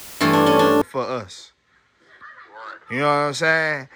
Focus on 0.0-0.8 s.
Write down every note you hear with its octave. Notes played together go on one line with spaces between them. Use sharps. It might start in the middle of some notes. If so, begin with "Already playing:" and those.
G2 E3 A3 F4
D4
C#4
D4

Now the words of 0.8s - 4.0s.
for us. You know what I'm saying?